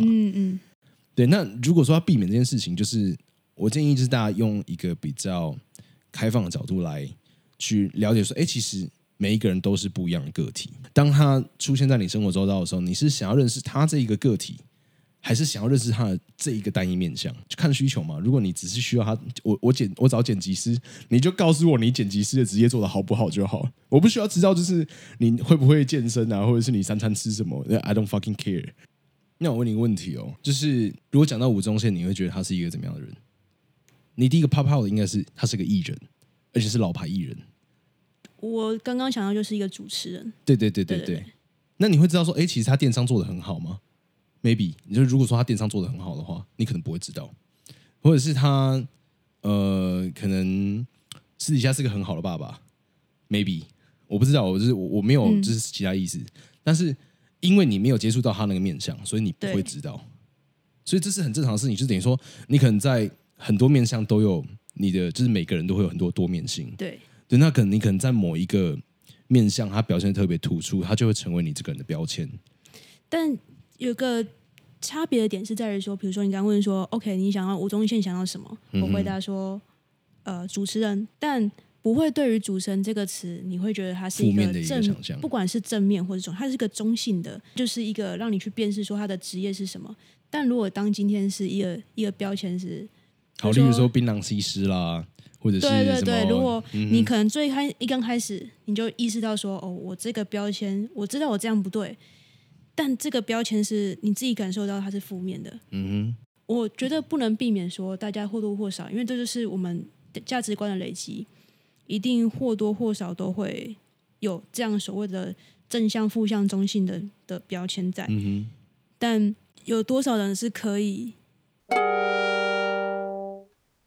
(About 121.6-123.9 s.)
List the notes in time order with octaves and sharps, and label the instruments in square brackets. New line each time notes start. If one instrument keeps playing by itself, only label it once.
[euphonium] G3 [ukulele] G#4 F#5 [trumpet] A#4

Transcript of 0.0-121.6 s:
嗯嗯对，那如果说要避免这件事情，就是我建议就是大家用一个比较开放的角度来去了解说，哎，其实每一个人都是不一样的个体。当他出现在你生活周遭的时候，你是想要认识他这一个个体，还是想要认识他的这一个单一面相？就看需求嘛。如果你只是需要他，我我剪我找剪辑师，你就告诉我你剪辑师的职业做的好不好就好。我不需要知道就是你会不会健身啊，或者是你三餐吃什么，I don't fucking care。那我问你一个问题哦，就是如果讲到吴宗宪，你会觉得他是一个怎么样的人？你第一个 pop out 的应该是他是个艺人，而且是老牌艺人。我刚刚想到就是一个主持人，对对对对对。对对。那你会知道说，哎，其实他电商做的很好吗？Maybe，你就如果说他电商做的很好的话，你可能不会知道，或者是他呃，可能私底下是个很好的爸爸，Maybe，我不知道，我就是我我没有嗯。就是其他意思，但是因为你没有接触到他那个面相，所以你不会知道，所以这是很正常的事情，就等于说你可能在很多面相都有你的，就是每个人都会有很多多面性，对，对，那可能你可能在某一个面相，他表现特别突出，他就会成为你这个人的标签。但有个 差别的点是在于说，比如说你刚刚问说，OK，你想要吴宗宪想要什么？嗯我回答说，呃，主持人，但不会对于主持人这个词，你会觉得它是一个正想象，不管是正面或者中，它是一个中性的，就是一个让你去辨识说他的职业是什么。但如果当今天是一个一个标签是，好，例如说槟榔西施啦，或者是对对对，如果嗯你可能最开一刚开始你就意识到说，哦，我这个标签我知道我这样不对，但这个标签是你自己感受到它是负面的，嗯哼。我觉得不能避免说大家或多或少，因为这就是我们的价值观的累积，一定或多或少都会有这样所谓的正向、负向、中性的的标签在。嗯哼，但有多少人是可以